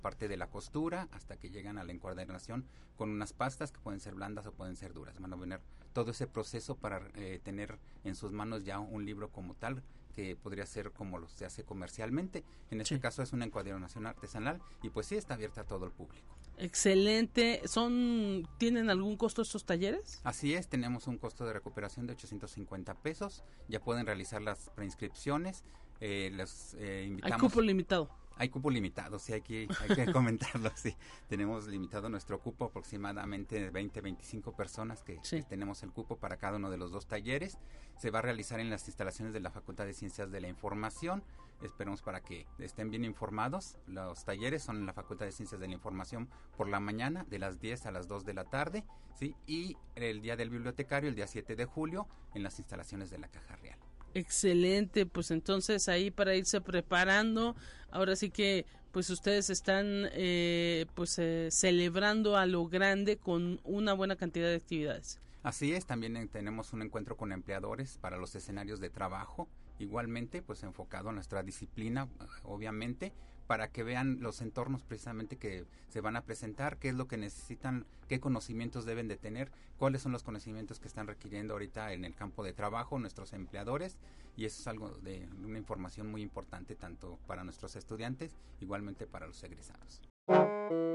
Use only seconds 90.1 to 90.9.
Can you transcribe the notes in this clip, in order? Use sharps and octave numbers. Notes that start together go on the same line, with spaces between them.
D#3 F#3 G#3
E3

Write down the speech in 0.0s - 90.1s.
parte de la costura, hasta que llegan a la encuadernación con unas pastas que pueden ser blandas o pueden ser duras. Van a venir todo ese proceso para eh, tener en sus manos ya un libro como tal que podría ser como lo se hace comercialmente. En este caso es una encuadernación artesanal y pues sí está abierta a todo el público. Excelente. ¿Son tienen algún costo estos talleres? Así es, tenemos un costo de recuperación de 850 pesos. Ya pueden realizar las preinscripciones. Eh, los eh, invitamos. Hay cupo limitado. Hay cupo limitado, sí, hay que, hay que comentarlo, sí. Tenemos limitado nuestro cupo, aproximadamente 20, 25 personas que, tenemos el cupo para cada uno de los dos talleres. Se va a realizar en las instalaciones de la Facultad de Ciencias de la Información. Esperemos para que estén bien informados. Los talleres son en la Facultad de Ciencias de la Información por la mañana, de las 10 a las 2 de la tarde, ¿sí? Y el día del bibliotecario, el día 7 de julio, en las instalaciones de la Caja Real. Excelente, pues entonces ahí para irse preparando, ahora sí que pues ustedes están eh, pues eh, celebrando a lo grande con una buena cantidad de actividades. Así es, también tenemos un encuentro con empleadores para los escenarios de trabajo, igualmente pues enfocado a nuestra disciplina, obviamente, para que vean los entornos precisamente que se van a presentar, qué es lo que necesitan, qué conocimientos deben de tener, cuáles son los conocimientos que están requiriendo ahorita en el campo de trabajo nuestros empleadores y eso es algo de una información muy importante tanto para nuestros estudiantes, igualmente para los egresados.